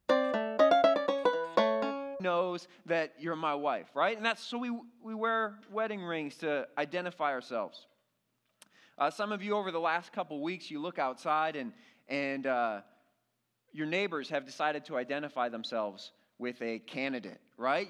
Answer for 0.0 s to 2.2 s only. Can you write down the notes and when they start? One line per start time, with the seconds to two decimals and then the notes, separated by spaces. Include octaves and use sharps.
0.09 C4 D5
0.34 A3
0.59 C#4 D#5
0.71 F5
0.84 C#4 E5
0.96 D5
1.08 C#4 C#5
1.25 B4
1.33 E3
1.57 A3 C#5
1.82 C#4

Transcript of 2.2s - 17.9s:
knows that you're my wife, right? And that's so we, we wear wedding rings to identify ourselves. Uh, some of you over the last couple weeks, you look outside and, and uh, your neighbors have decided to identify themselves with a candidate, right?